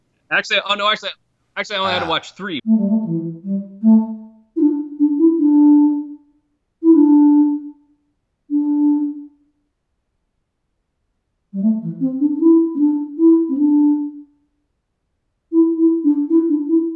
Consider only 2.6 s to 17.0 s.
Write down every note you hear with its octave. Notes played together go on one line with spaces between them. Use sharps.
A3
G3
A3
E3
G3
A3
E4
D4
D4
E4
D4
E4
D4
D4
G3
A3
E3
C4
D4
D4
E4
C4
D4
E4
C4
D4
E4
E4
D4
E4
D4
E4